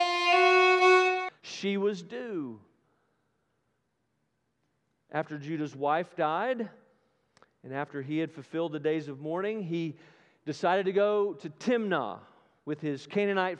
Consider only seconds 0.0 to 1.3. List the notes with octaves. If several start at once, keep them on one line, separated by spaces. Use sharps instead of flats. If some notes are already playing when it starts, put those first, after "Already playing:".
Already playing: F4
F#4
F#4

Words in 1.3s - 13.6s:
she was due. After Judah's wife died, and after he had fulfilled the days of mourning, he decided to go to Timnah with his Canaanite